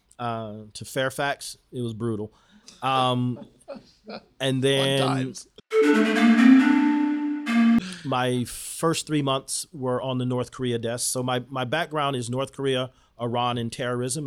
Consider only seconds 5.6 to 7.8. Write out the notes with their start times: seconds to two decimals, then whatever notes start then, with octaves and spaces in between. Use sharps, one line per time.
5.72 A4
5.83 D4
5.94 A3
6.05 A3
6.15 A#3
6.38 C4
6.59 D4
7.47 A#3